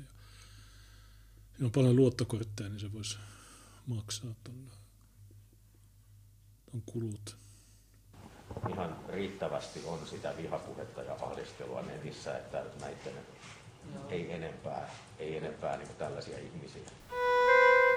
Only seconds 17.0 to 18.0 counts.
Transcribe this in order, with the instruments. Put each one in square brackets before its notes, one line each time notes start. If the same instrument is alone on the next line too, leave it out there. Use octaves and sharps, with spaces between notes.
[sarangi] B4
[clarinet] C5